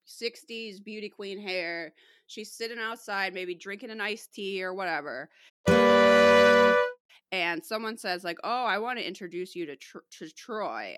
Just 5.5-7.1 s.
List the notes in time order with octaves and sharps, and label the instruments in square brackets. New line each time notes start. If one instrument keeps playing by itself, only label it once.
[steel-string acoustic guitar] G3 A#3 [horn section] B4 [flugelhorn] D5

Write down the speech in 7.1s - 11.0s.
And someone says, like, oh, I want to introduce you to, Tr- to Troy.